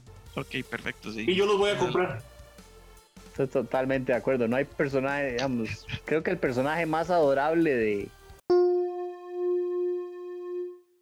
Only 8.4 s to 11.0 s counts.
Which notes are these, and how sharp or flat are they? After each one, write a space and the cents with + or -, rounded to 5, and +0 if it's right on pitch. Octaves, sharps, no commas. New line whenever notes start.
F4 +35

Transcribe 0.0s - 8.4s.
Ok, perfecto, sí. Y yo los voy a comprar. Estoy totalmente de acuerdo. No hay personaje, digamos, creo que el personaje más adorable de,